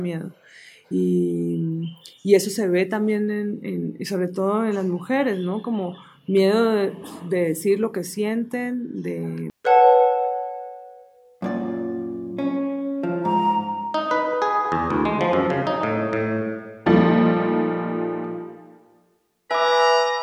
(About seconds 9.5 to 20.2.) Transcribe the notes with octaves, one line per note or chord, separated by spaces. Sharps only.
A4 B4 C#5 F#5 A5
F#2 A#2 D5
C#4
F3
G#2 A#5
D#4
B4
G#4
E2
D2
G#3
F3
F#2
C#3
D#4
A2
A2
A#2 F3 G3 A3 D#4
B4 E5 G#5 A#5 D6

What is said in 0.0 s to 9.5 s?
miedo. Y, y eso se ve también, en, y sobre todo en las mujeres, ¿no? Como miedo de, decir lo que sienten, de,